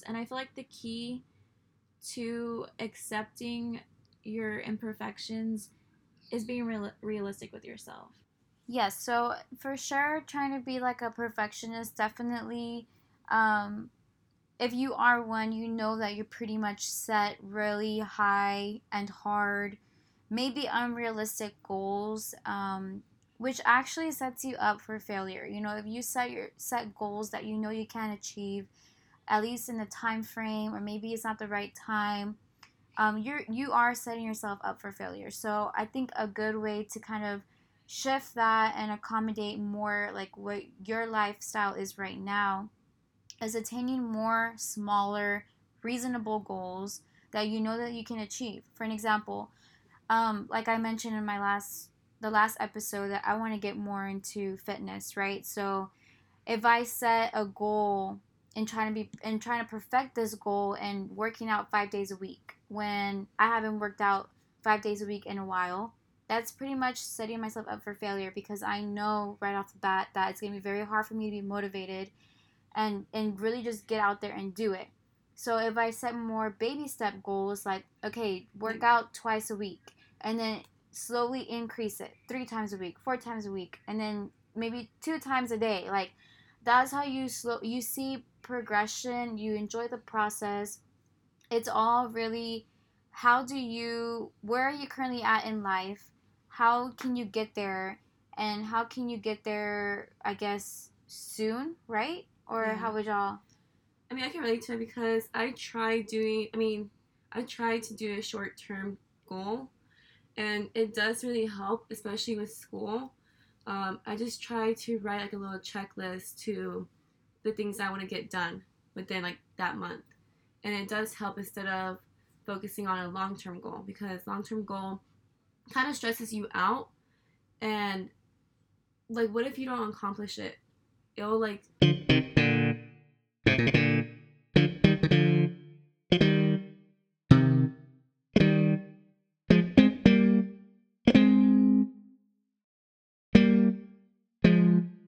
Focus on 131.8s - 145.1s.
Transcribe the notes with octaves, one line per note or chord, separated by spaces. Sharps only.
D3 F3
C3 D#3
A#2 D3
G#2 C3
A#2
C3
A#2 D3
D3 F3
D#3 G3
D#3
D3 F3
F3
D#3 G3
C3 D#3
G#3
D#3 G3
F3 G#3
G#3 C4
G3 A#3
A#3
G#3 C4
G3 A#3
F3 G#3